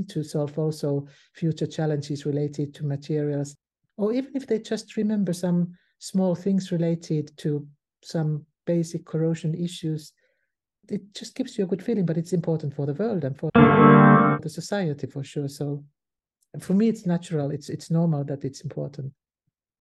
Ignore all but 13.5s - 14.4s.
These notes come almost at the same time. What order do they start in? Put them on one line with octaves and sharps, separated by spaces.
A#3 D3 A3 G3 C4